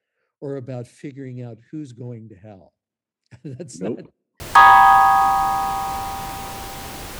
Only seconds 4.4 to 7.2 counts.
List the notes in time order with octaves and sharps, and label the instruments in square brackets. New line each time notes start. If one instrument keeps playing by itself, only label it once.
[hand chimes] G5 A#5 B5 C#6 D#6 G#6